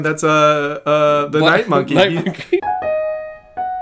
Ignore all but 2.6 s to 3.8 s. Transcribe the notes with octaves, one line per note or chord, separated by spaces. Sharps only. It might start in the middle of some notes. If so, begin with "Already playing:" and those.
G#5
F#5
D#5
F#5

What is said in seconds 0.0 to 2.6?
That's uh, uh, the What? Night Monkey. Night He- Monkey.